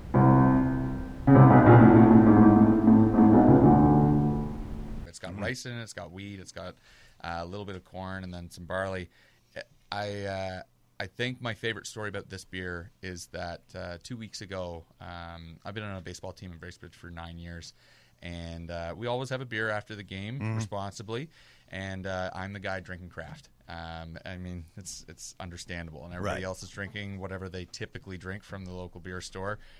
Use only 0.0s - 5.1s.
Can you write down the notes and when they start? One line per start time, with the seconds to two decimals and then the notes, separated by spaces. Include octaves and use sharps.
0.14 C2 C3
1.27 C#3
1.35 C2 C3
1.50 B1 B2
1.66 A#1 A#2
1.81 A2
1.96 A2
2.11 A2
2.26 G#2
2.37 A2
2.42 G#2
2.56 A2
2.87 A2
3.14 G#2
3.18 A2
3.33 B1 B2
3.48 C#2 C#3
3.63 D2 D3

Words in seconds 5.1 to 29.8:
It's got rice in it. It's got wheat. It's got uh, a little bit of corn, and then some barley." I uh, I think my favorite story about this beer is that uh, two weeks ago, um, I've been on a baseball team in Bracebridge for nine years. And uh, we always have a beer after the game, responsibly. And uh, I'm the guy drinking craft. Um, I mean, it's it's understandable, and everybody Right. else is drinking whatever they typically drink from the local beer store,